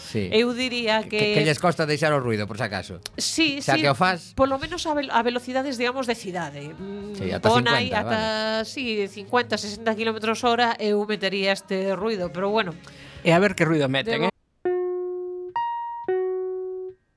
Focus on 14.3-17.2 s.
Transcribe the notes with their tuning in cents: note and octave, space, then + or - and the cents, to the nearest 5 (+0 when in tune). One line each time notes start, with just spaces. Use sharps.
F#4 -45
A#5 +15
F#4 +10